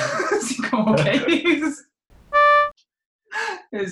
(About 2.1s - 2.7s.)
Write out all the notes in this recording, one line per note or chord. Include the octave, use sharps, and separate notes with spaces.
D5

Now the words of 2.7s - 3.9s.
es?